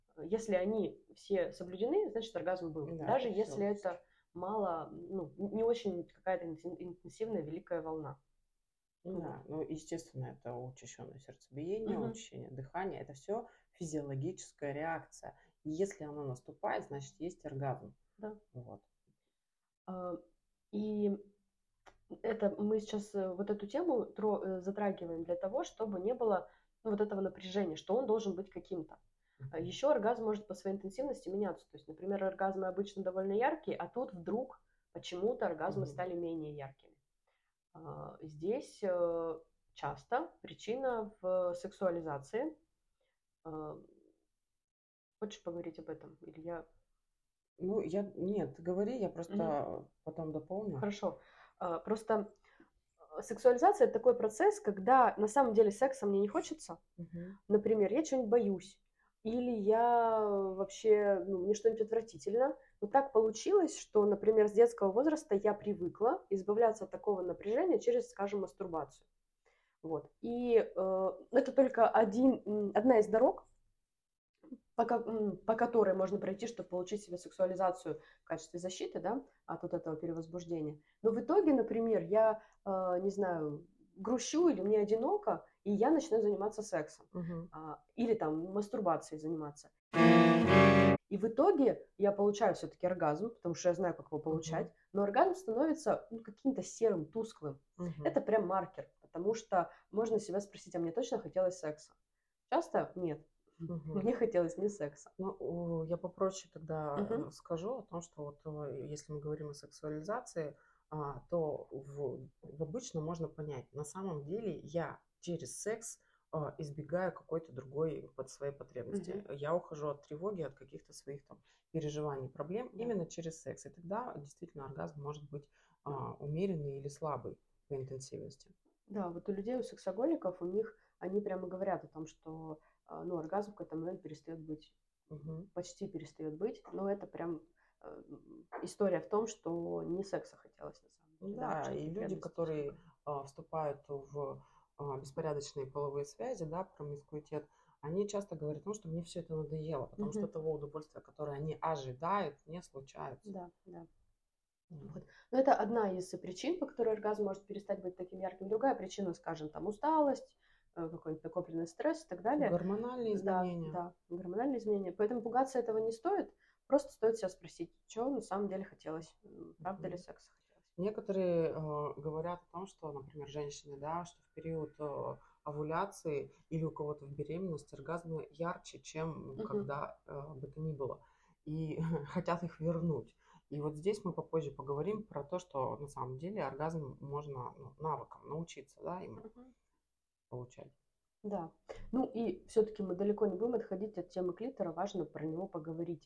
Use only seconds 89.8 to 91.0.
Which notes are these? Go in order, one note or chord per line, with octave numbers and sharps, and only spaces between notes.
E3 F3 A#3
F#2 C#3 G3